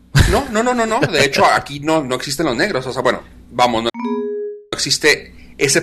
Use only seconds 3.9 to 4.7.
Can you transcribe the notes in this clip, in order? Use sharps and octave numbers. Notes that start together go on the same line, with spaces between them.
A#3
B3
G#4